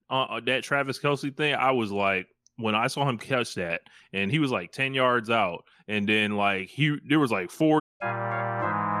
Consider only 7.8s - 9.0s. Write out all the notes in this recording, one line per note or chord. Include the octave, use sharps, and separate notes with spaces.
A#2 G3 F5 G#5
C#5 F5
G#2 E3 G#3 C5 E5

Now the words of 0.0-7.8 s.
Uh, uh, that Travis Kelce thing, I was like, when I saw him catch that, and he was like ten yards out, and then like he, there was like four